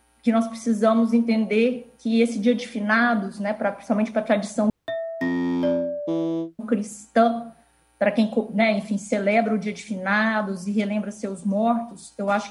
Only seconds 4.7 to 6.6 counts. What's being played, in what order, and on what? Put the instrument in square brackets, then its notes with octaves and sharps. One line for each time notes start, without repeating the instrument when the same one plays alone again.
[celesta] E5
[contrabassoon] F2 [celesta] A#6
[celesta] D5
[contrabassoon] E3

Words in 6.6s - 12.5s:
cristã, para quem, né, enfim, celebra o dia de finados e relembra seus mortos, eu acho